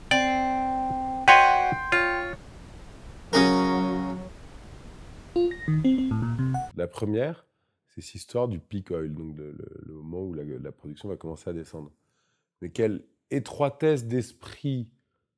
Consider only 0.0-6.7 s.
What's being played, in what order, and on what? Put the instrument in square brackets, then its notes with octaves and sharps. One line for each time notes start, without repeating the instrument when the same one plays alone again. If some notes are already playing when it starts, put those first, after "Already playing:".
[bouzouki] C4 [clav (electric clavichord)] D5
[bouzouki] F#4 [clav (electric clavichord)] B4 C#5 D#5 [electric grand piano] G5 C6
[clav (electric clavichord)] F4 [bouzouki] C#5
[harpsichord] C#3 G#4 A#4 [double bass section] F#3
[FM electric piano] F4
A#6
D#3
C4
C4
A2
A#2
C3
F#5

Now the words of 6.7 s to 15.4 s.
La première, c'est cette histoire du peak oil, donc le, moment où la, production va commencer à descendre. Mais quelle étroitesse d'esprit,